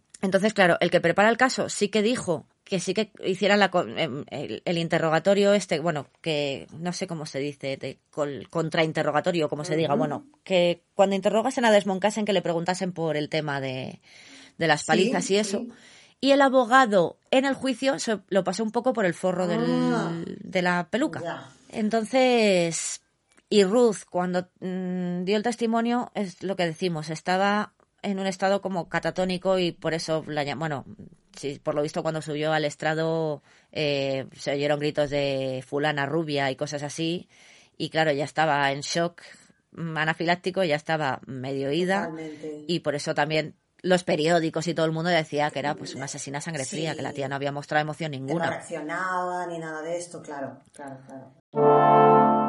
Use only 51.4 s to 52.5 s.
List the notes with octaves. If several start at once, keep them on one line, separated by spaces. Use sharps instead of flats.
D3 A3 C4 F4 A4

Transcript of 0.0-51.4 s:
entonces, claro, el que prepara el caso sí que dijo que sí que hiciera la, em, el, el interrogatorio este, bueno, que no sé cómo se dice, de, col- contrainterrogatorio, como se diga, bueno, que cuando interrogasen a Desmond Cassen que le preguntasen por el tema de, de las Sí, palizas y eso. sí. Y el abogado en el juicio se lo pasó un poco por el forro del- Ah. de la peluca. Ya. Entonces, y Ruth, cuando mm, dio el testimonio, es lo que decimos, estaba en un estado como catatónico y por eso la bueno, sí, por lo visto cuando subió al estrado eh, se oyeron gritos de fulana rubia y cosas así y claro, ya estaba en shock mm, anafiláctico, ya estaba medio ida Totalmente. y por eso también los periódicos y todo el mundo decía que era pues una asesina sangre fría, Sí. que la tía no había mostrado emoción Que no ninguna. reaccionaba ni nada de esto, claro, claro, claro.